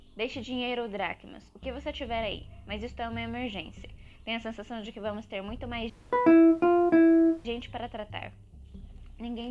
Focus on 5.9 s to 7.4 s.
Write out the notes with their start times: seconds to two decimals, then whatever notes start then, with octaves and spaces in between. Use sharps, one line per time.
6.13 B4
6.26 E4
6.62 F4
6.92 E4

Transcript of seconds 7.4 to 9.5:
gente para tratar. Ninguém